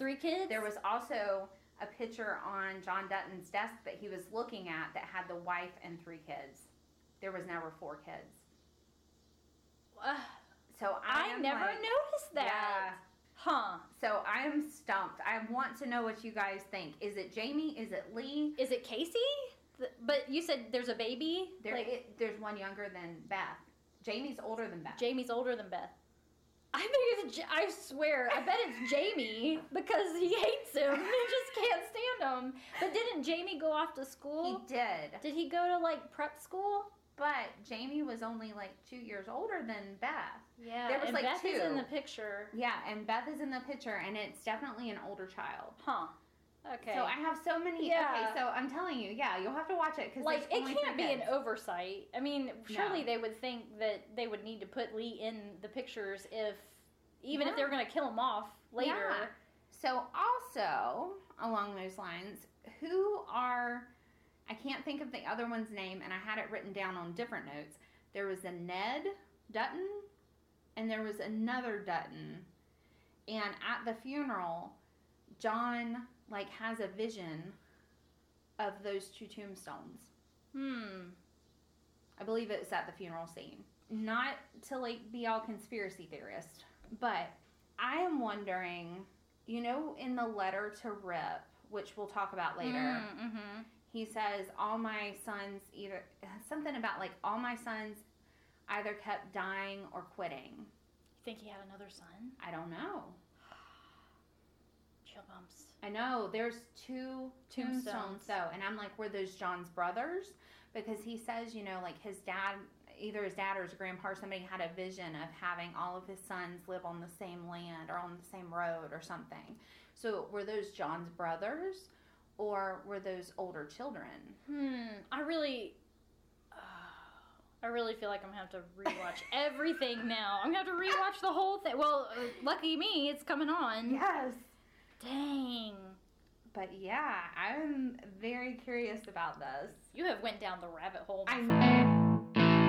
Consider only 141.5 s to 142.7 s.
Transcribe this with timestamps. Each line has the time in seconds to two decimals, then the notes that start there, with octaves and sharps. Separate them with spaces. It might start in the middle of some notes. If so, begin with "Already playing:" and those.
Already playing: A2 E3
141.61 B3
142.36 A2 E3